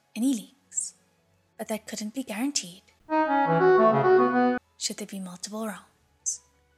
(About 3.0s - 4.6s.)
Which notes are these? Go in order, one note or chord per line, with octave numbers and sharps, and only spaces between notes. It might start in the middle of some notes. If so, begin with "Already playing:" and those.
D#4
C#4
E3
F#4
A3
C#3
F#4
B3
B3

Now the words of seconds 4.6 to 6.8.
should there be multiple rounds.